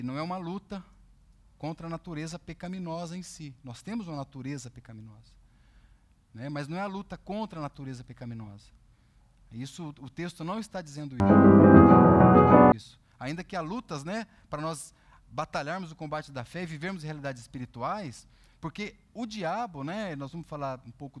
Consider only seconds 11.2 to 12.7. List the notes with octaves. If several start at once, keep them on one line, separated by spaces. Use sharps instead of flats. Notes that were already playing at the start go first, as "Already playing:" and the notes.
Already playing: G2
E3 G#3 C4
G2 G4
E3 G#3 C4
E2 G#4
B2 F#3
E2
B2 F#3
B2 G#4
F#3 B3 D4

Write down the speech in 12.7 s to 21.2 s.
isso. ainda que há lutas, né, para nós batalharmos o combate da fé e vivermos realidades espirituais, porque o diabo, né, nós vamos falar um pouco